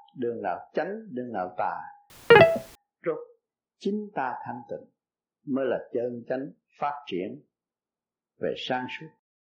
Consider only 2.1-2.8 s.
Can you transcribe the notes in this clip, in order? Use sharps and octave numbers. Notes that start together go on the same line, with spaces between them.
A#4
G#4
E5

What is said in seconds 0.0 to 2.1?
đường nào chánh, đường nào tà,